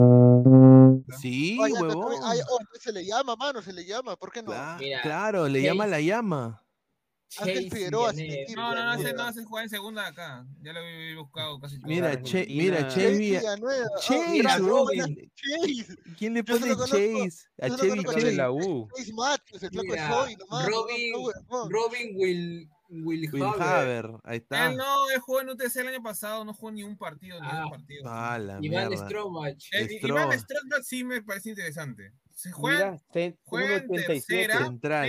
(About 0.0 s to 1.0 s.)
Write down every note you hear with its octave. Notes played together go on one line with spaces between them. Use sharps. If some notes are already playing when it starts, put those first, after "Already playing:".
Already playing: B2
C3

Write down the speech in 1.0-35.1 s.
¿no? Sí, Oye, pero- huevón. ay, oh, se le llama, mano, se le llama. ¿Por qué no? Cla- Mira, claro, le llama la llama. Ángel Chase Figueroa, Villanueva. sin No, no, no, ese, no, Villanueva. ese juega en segunda acá. Ya lo he buscado casi todo. Mira, che, mira, Chase Chase, Chase Villa- Villanueva. Oh, Chase, mira, Chase. ¿Quién le se pone Chase? A se Chevy conozco, de Chase. la U. Chase Matthews, el flaco de Soy, nomás. Robin, no, no. Robin Will, Will, Will Haver. Haver, ahí está. Él no, él jugó en UTC el año pasado, no jugó ni un partido, ni Ah. dos partidos. Ah, la Iván. Stromach. Eh. Iván Strasberg sí me parece interesante. Se juega, Mira, se- juega en 1.87. tercera, Central.